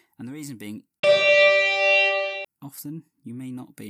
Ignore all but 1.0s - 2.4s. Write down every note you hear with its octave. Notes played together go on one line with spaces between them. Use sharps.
G4 D5